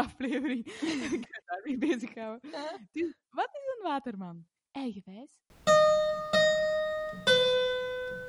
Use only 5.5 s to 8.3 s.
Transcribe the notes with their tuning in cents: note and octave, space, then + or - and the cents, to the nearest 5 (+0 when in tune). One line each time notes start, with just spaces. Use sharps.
D#5 -25
D#5 -10
B4 +35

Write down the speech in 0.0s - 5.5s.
aflevering, ik ga daar niet bezighouden. Dus wat is een waterman? Eigenwijs,